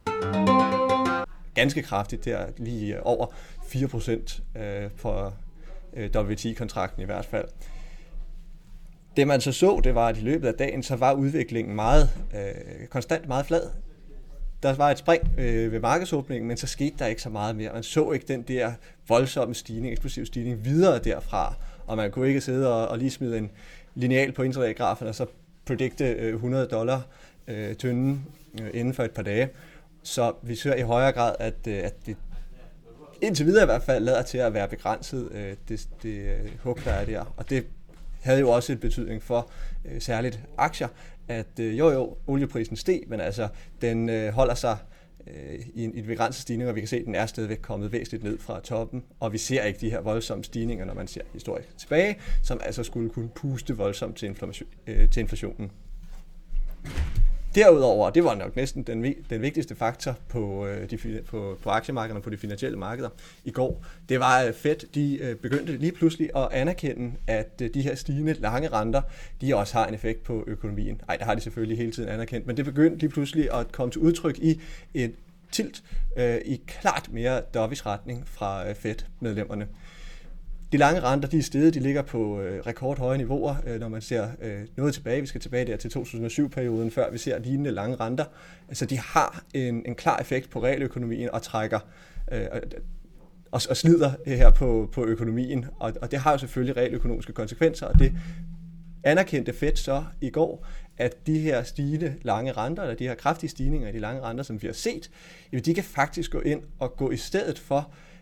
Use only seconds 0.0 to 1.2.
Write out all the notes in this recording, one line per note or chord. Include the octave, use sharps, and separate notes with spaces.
A4
G2
D#4
C4
E3
C4
C4
F3